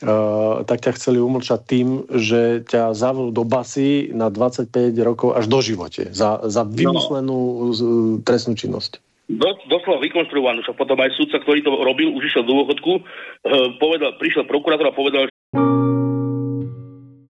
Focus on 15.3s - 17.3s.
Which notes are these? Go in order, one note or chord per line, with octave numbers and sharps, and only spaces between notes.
B2 C#4 A#4 D6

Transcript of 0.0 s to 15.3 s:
tak ťa chceli umlčať tým, že ťa zavrú do basy na 25 rokov až do živote za, za vymyslenú trestnú činnosť. Do, doslova vykonštruovanú, však potom aj sudca, ktorý to robil, už išiel do dôchodku, e, povedal, prišiel prokurátor a povedal,